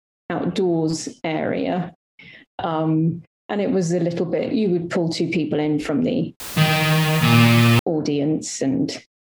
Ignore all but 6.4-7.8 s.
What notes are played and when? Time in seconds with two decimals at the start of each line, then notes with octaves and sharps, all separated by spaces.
6.57 D#3
7.22 A#2